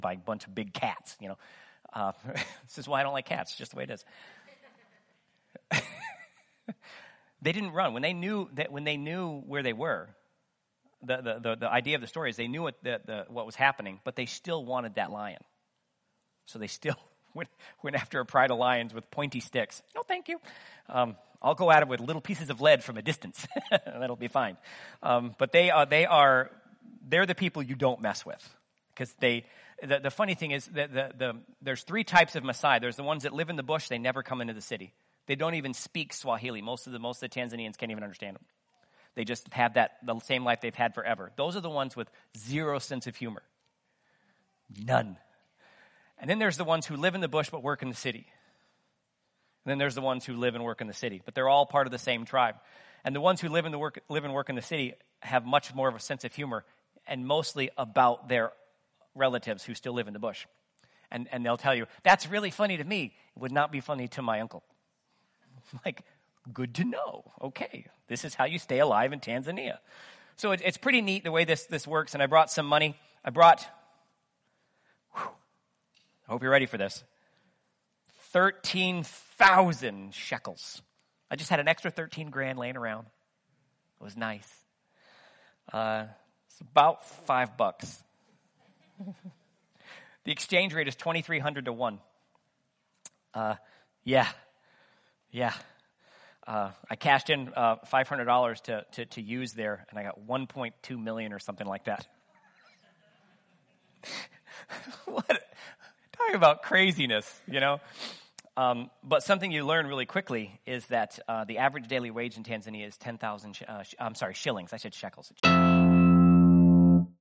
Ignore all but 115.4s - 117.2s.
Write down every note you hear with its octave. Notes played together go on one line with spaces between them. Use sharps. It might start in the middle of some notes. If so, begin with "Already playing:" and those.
F2 E5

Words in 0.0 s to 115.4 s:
by a bunch of big cats, you know. Uh, this is why I don't like cats, just the way it is. they didn't run. When they knew that, when they knew where they were, the, the, the, the idea of the story is they knew what, the, the, what was happening, but they still wanted that lion. So they still went, went after a pride of lions with pointy sticks. No, thank you. Um, I'll go at it with little pieces of lead from a distance. That'll be fine. Um, but they are, they are, they're the people you don't mess with. Because they, the, the funny thing is that the, the, there's three types of Maasai. There's the ones that live in the bush, they never come into the city. They don't even speak Swahili. Most of the, most of the Tanzanians can't even understand them. They just have that, the same life they've had forever. Those are the ones with zero sense of humor. None. And then there's the ones who live in the bush but work in the city. And then there's the ones who live and work in the city, but they're all part of the same tribe. And the ones who live in the work, live and work in the city have much more of a sense of humor and mostly about their relatives who still live in the bush. And, and they'll tell you, that's really funny to me. It would not be funny to my uncle. like, good to know. Okay. This is how you stay alive in Tanzania. So it, it's pretty neat the way this, this works. And I brought some money. I brought, whew, I hope you're ready for this. 13 thousand shekels. I just had an extra 13 grand laying around. It was nice. Uh, it's about five bucks. the exchange rate is 2,300 to 1. Uh, yeah. Yeah. Uh, I cashed in uh, $500 to, to, to use there, and I got 1.2 million or something like that. what? Talking about craziness, you know? Um, but something you learn really quickly is that uh, the average daily wage in Tanzania is 10,000, sh- uh, sh- I'm sorry, shillings. I said shekels, it's